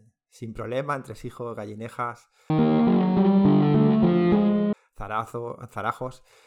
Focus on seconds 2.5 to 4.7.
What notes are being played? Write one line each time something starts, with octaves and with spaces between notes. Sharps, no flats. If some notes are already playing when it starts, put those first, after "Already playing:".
Already playing: D#3
A#3
F#3
G3
D3
A3
F3
G#3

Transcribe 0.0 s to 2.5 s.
sin problema, entre hijos, gallinejas,